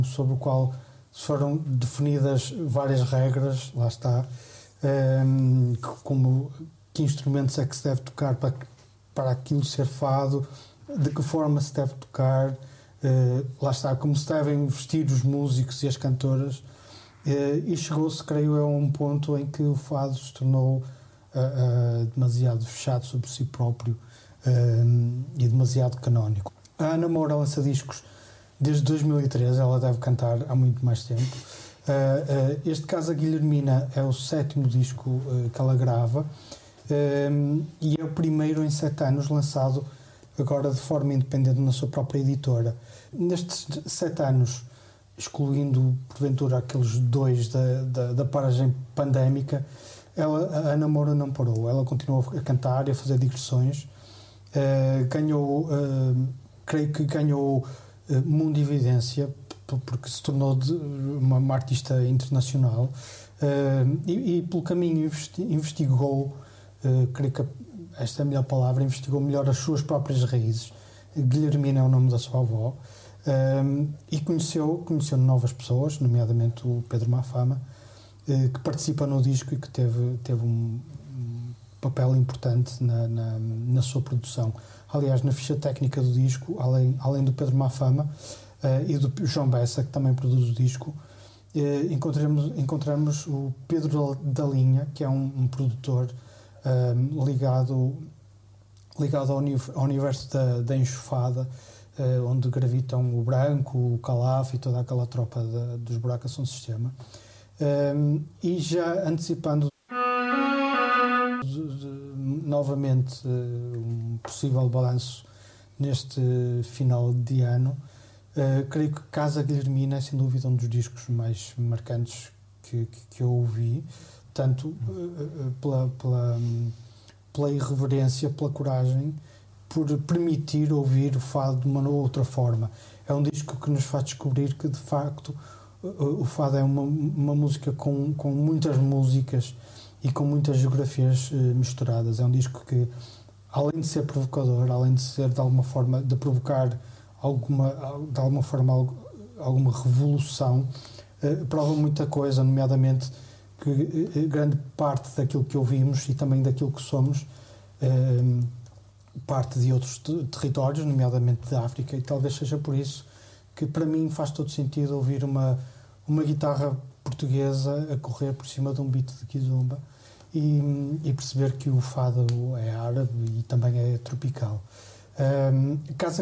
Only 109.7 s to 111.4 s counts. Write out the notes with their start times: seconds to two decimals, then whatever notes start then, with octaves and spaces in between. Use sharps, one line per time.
109.91 B3
110.32 C#4
110.73 B3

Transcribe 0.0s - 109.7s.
sobre o qual foram definidas várias regras, lá está, ehm, como que instrumentos é que se deve tocar para, para aquilo ser fado, de que forma se deve tocar, eh, lá está, como se devem vestir os músicos e as cantoras, eh, e chegou-se, creio eu, a um ponto em que o fado se tornou ah, demasiado fechado sobre si próprio e demasiado canónico. A Ana Moura lança discos desde 2013, ela deve cantar há muito mais tempo. Este caso, a Guilhermina, é o sétimo disco que ela grava e é o primeiro em sete anos lançado agora de forma independente na sua própria editora. Nestes sete anos, excluindo porventura aqueles dois da, da, da paragem pandémica, ela, a Ana Moura não parou, ela continuou a cantar e a fazer digressões, Eh, ganhou, eh, creio que ganhou eh, mundividência, p- porque se tornou uma, uma artista internacional. Eh, e, e pelo caminho investi- investigou, creio que esta é a melhor palavra, investigou melhor as suas próprias raízes. Guilhermina é o nome da sua avó. Um, e conheceu, conheceu novas pessoas, nomeadamente o Pedro Mafama, eh, que participa no disco e que teve, teve um, papel importante na, na, na sua produção. Aliás, na ficha técnica do disco, além, além do Pedro Mafama eh, e do João Bessa, que também produz o disco, eh, encontramos, encontramos o Pedro da Linha, que é um, um produtor um, ligado, ligado ao, ao universo da, da enxofada, eh, onde gravitam o Branco, o Calaf e toda aquela tropa dos buracos São Sistema. Um, e já antecipando